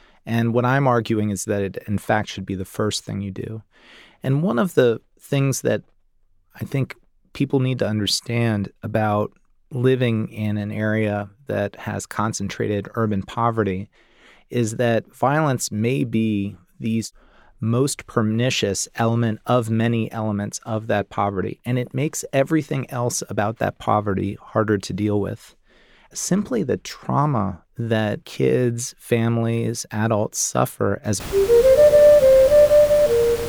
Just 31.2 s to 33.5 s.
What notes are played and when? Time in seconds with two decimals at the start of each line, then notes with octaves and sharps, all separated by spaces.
31.33 G4
31.48 A#4
31.63 C5
31.77 D5
31.92 D5
32.21 C5
32.49 D5
32.69 D5
32.88 D5
33.08 A#4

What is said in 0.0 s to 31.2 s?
And what I'm arguing is that it, in fact, should be the first thing you do. And one of the things that I think people need to understand about living in an area that has concentrated urban poverty is that violence may be these most pernicious element of many elements of that poverty. And it makes everything else about that poverty harder to deal with. Simply the trauma that kids, families, adults suffer as